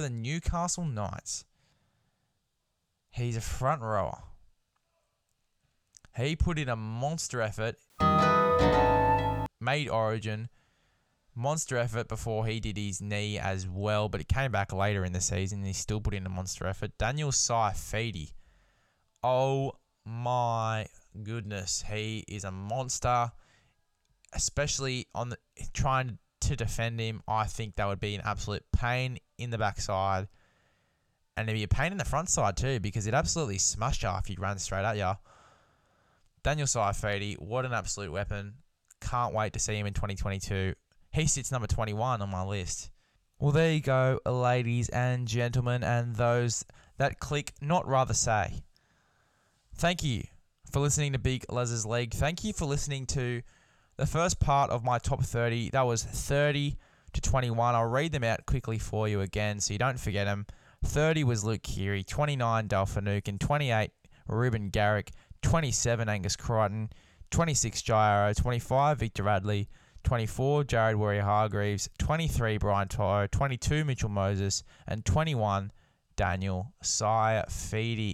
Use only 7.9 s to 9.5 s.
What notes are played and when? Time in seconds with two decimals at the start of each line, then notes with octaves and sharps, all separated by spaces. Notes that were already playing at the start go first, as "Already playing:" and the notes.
8.00 F2 D#3 E3 G3 D#6
8.18 E4 A4 B4
8.59 C2 F#2 A#2 D3 F#3 D#4
8.72 G#1 G#3 C#4 A5
9.18 E5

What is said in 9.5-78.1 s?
made Origin, monster effort before he did his knee as well, but it came back later in the season and he still put in a monster effort. Daniel Saifiti. Oh my goodness, he is a monster. Especially on the trying to defend him, I think that would be an absolute pain in the backside. And it'd be a pain in the front side too, because it'd absolutely smashed you if he ran straight at you. Daniel Saifiti, what an absolute weapon. Can't wait to see him in 2022. He sits number 21 on my list. Well, there you go, ladies and gentlemen, and those that click, not rather say. Thank you for listening to Big Les's League. Thank you for listening to the first part of my top 30. That was 30 to 21. I'll read them out quickly for you again so you don't forget them. 30 was Luke Keary, 29 Dale and 28 Reuben Garrick, 27 Angus Crichton, 26 Jai Arrow, 25 Victor Radley, 24 Jared Waerea-Hargreaves, 23 Brian To'o, 22 Mitchell Moses, and 21 Daniel Saifiti.